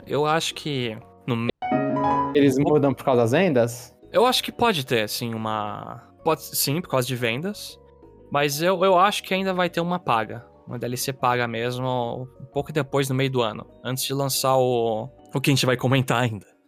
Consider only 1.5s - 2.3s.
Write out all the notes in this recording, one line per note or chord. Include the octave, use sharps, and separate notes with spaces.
F#5
C#3 D#5
C#3
B5
G#5
D#2 B5